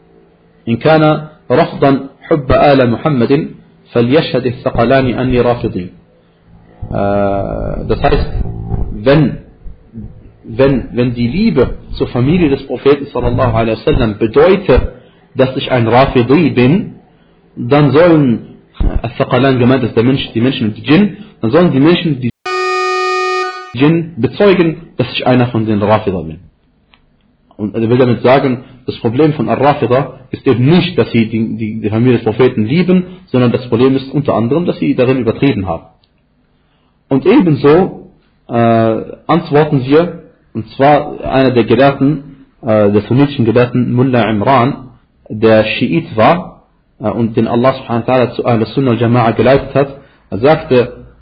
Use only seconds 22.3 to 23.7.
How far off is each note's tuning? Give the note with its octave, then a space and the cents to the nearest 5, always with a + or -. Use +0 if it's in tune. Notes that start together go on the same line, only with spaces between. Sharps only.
F#4 +5 D#6 -25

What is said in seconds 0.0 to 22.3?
in kana rafdan hubba ala Muhammadin فليشهد الثقلان أني رافضي das heißt wenn wenn wenn die Liebe zur Familie des Propheten sallallahu alaihi wasallam bedeutet dass ich ein Rafidi bin dann sollen Al-Thaqalan gemeint ist der Mensch, die Menschen und die Djinn, dann sollen die Menschen, die